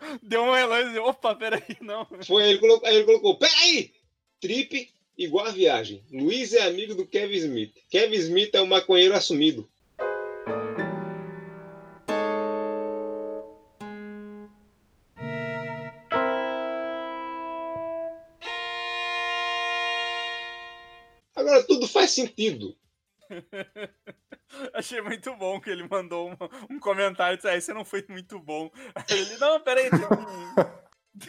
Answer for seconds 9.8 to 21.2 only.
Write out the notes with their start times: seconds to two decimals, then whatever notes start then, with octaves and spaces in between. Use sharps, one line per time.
9.99 F#4 G#4 B4 C5 D#5
10.46 A1 A3 A#3 A4 D5 D#6
10.75 A#1 E3 F#3 G3 A6
12.08 G#3 D#4 A4 C#5
13.80 G#3
15.20 B2 D3 A#3 A#4 E5
16.12 C4 E4 A#4 E5
18.41 F4 A#4